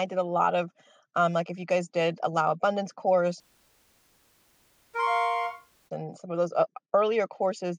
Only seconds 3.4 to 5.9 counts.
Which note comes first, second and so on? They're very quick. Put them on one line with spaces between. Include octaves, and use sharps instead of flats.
A#4 C6 C#6 F5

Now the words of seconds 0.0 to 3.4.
I did a lot of um, like if you guys did allow abundance course